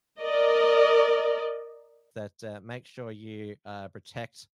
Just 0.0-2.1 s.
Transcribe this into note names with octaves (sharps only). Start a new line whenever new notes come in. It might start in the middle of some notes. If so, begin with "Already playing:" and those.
A#4 D5 D#5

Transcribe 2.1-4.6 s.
that uh, make sure you uh, protect